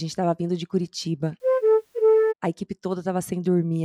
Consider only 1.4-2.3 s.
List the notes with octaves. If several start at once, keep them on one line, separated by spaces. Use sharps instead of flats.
C5
A4
B4
A4